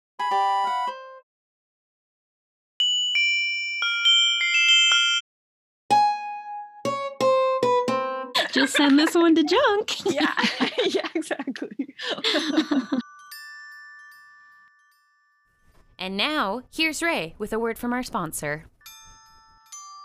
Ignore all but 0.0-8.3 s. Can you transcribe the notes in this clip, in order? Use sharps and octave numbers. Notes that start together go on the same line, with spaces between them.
G#4 B5
G4 D5
F5 F#5
C5
F#7
D7
F6
G7
C7
E7
G7
F6
G#5
C#5
C5
B4
C4